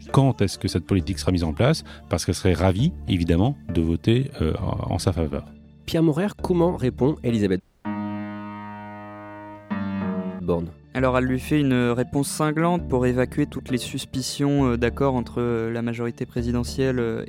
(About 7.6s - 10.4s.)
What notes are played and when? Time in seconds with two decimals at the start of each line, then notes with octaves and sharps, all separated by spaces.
7.85 G#2
9.71 G2
10.01 F#2